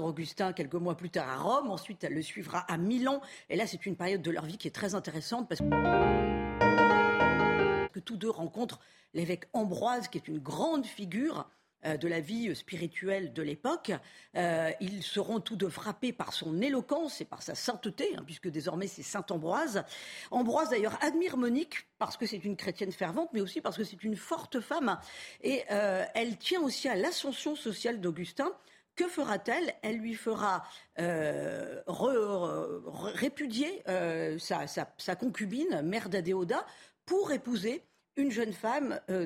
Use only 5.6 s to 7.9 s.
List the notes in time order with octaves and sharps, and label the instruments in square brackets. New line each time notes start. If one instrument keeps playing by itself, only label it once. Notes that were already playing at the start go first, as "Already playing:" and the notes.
Already playing: [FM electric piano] D2 D3 G#3 [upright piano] D4
[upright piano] A#4
F4
G4
[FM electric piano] C2 A#2 G#3 [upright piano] G#4
[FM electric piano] A#2 G#3 D#4 G#4 [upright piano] A#4
[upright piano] A#4
G#4
[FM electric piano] D#2 D#3 G#3 C4 F4 [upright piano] A#4
[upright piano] G#4
G4